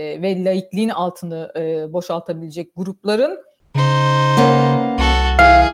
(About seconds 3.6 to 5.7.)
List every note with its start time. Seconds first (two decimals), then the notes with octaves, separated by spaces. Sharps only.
3.75 C#3 D#4 C5
4.37 A#3 B3 C#4
4.98 C2 F#4 A4
5.39 E3 G#4 F5